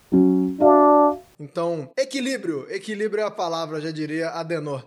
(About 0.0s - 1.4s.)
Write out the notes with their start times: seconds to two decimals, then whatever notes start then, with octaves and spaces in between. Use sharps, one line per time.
0.12 F#3 C#4
0.60 D4 F#4 E5 F5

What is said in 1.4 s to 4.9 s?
Então, equilíbrio. Equilíbrio é a palavra, já diria Adenor.